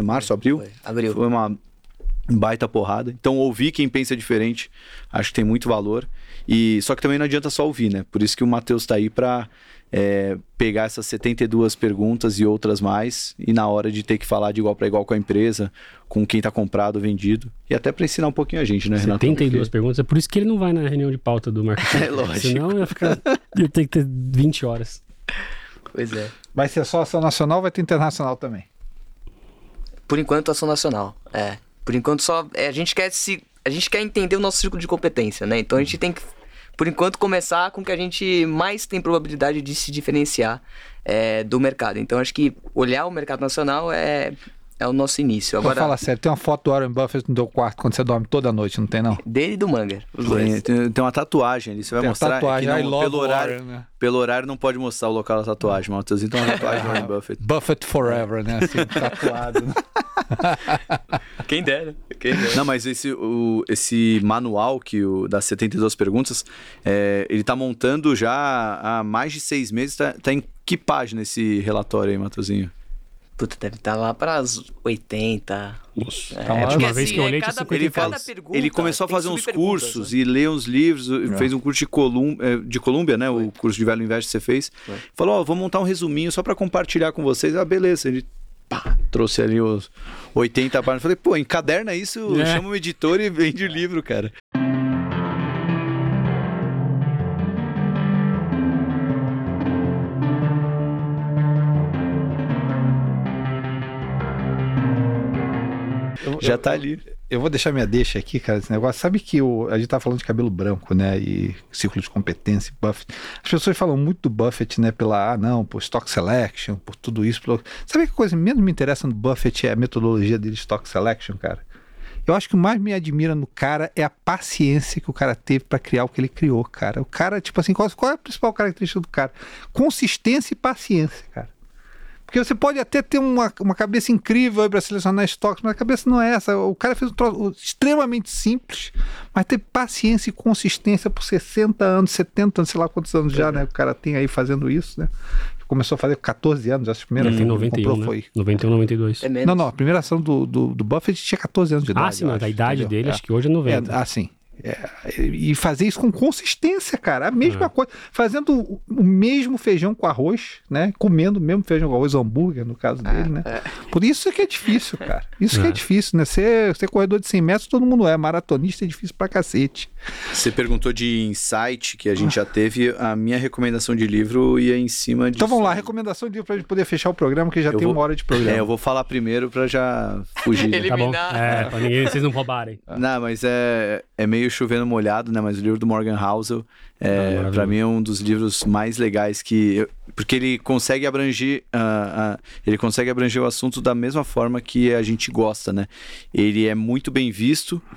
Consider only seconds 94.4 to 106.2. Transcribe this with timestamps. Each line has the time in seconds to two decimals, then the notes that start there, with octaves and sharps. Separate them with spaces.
94.55 C3 C4
94.73 C3
94.92 F2
95.11 F2 F3
95.25 E3
95.30 C3
95.39 D3
95.49 C3
95.54 E3
95.68 C3 E3
95.87 C3
96.05 C2
96.12 G3
96.24 C2 F3
96.43 C3
96.62 C3
96.81 D3
97.01 D3
97.19 F2
97.38 F2 G3
97.57 D3 A#3
97.76 D3 G3
97.95 D3 G3
98.13 D3
98.33 E2
98.52 E2 C4
98.71 D3
98.89 D3
99.09 C3
99.28 C3
99.46 F2
99.60 D4
99.65 F2 C4
99.85 C3
100.03 C3
100.22 D3 D4
100.42 D3
100.60 D2
100.79 D2
100.99 D3
101.17 D3
101.36 D3
101.55 D3
101.74 F2
101.93 F2 C4
102.12 D3
102.30 D3
102.39 C4
102.49 C3 A#3
102.69 C3
102.88 C2
103.06 C2
103.25 C3
103.45 C3
103.64 C3
103.81 C3
104.02 C2
104.19 C2
104.39 C3
104.58 C3
104.77 A#2 C4
104.96 A#2
105.14 C2
105.33 C2
105.53 A#2
105.71 A#2
105.90 C3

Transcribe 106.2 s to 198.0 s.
Eu- Já eu- tá ali. Eu vou deixar minha deixa aqui, cara, esse negócio. Sabe que o, a gente tá falando de cabelo branco, né? E círculo de competência, Buffett. As pessoas falam muito do Buffett, né? Pela, ah, não, por stock selection, por tudo isso. Pelo... Sabe que a coisa menos me interessa no Buffett é a metodologia dele de stock selection, cara? Eu acho que o mais me admira no cara é a paciência que o cara teve para criar o que ele criou, cara. O cara, tipo assim, qual, qual é a principal característica do cara? Consistência e paciência, cara. Porque você pode até ter uma, uma cabeça incrível para selecionar estoques, mas a cabeça não é essa. O cara fez um troço extremamente simples, mas teve paciência e consistência por 60 anos, 70 anos, sei lá quantos anos já, né? O cara tem aí fazendo isso, né? Começou a fazer com 14 anos, ação que ele 91, comprou né? foi. 91, 92. É menos. Não, não, a primeira ação do, do, do Buffett tinha 14 anos de idade. ah, sim, mas acho, da idade entendeu? dele, É. acho que hoje é 90. É, assim. É, e fazer isso com consistência, cara. A mesma É. coisa. Fazendo o, mesmo feijão com arroz, né? Comendo o mesmo feijão com arroz, hambúrguer, no caso dele, né? Por isso que é difícil, cara. Isso que é É. difícil, né? Ser, ser corredor de 100 metros, todo mundo é. Maratonista é difícil pra cacete. Você perguntou de insight que a gente já teve. A minha recomendação de livro ia em cima de. Então vamos lá, recomendação de livro pra gente poder fechar o programa, que já Eu tem vou- uma hora de programa. É, eu vou falar primeiro pra já fugir. né? Ele- Tá bom? eliminar. É, pra ninguém, vocês não roubarem. Não, mas é, é meio chovendo molhado, né? Mas o livro do Morgan Housel, Ah, é, maravilhoso. para mim, é um dos livros mais legais que. eu- porque ele consegue abranger. ah, ah, ele consegue abranger o assunto da mesma forma que a gente gosta, né? Ele é muito bem visto